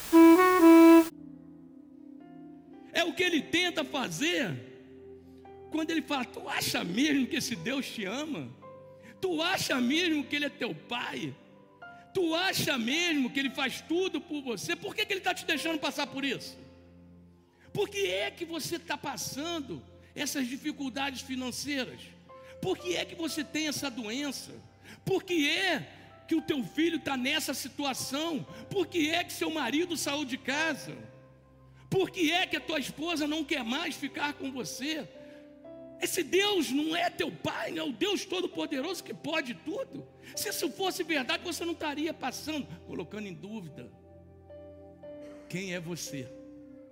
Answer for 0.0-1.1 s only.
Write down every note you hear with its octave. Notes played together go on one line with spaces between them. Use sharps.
E4
F#4
E4